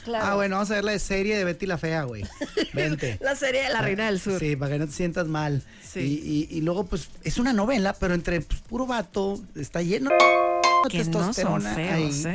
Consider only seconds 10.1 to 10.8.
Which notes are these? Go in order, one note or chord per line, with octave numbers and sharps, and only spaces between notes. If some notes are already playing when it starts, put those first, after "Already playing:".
Already playing: F4 C5 D#5
C#6
C6